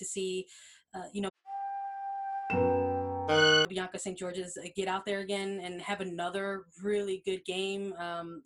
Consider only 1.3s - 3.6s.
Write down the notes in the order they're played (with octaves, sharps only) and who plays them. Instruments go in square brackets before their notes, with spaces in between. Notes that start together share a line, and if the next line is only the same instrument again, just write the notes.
[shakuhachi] G5
[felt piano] F#2 B3 E7
[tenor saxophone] D#3 [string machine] F#6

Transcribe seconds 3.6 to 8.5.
Bianca St. Georges get out there again and have another really good game. Um,